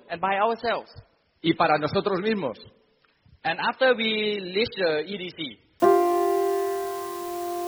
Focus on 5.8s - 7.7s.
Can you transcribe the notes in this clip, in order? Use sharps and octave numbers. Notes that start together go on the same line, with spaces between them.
F4 G4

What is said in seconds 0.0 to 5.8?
And by ourselves. Y para nosotros mismos. And after we reach the EDC,